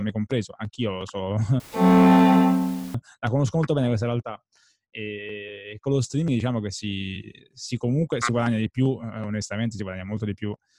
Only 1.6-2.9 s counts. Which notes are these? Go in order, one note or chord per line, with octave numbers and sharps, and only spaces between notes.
F#3 A3 C4